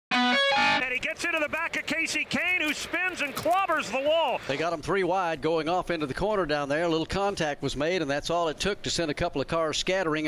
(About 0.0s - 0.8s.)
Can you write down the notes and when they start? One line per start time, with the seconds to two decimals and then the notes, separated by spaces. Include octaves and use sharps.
0.12 B3
0.32 C#5
0.52 D4 G#5